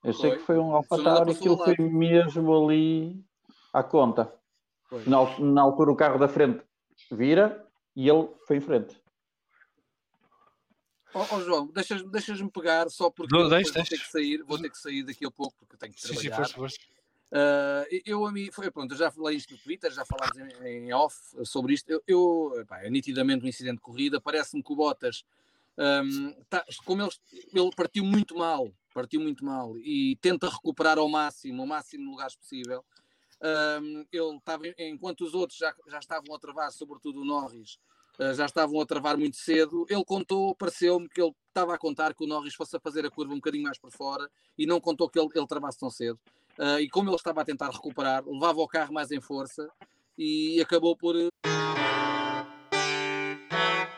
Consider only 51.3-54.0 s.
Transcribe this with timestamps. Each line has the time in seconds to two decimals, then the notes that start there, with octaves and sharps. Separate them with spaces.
51.44 A#2 D#3 G#4
51.75 A2 C3 D4
52.72 D3 D4 G4
53.50 E3 F#3 A3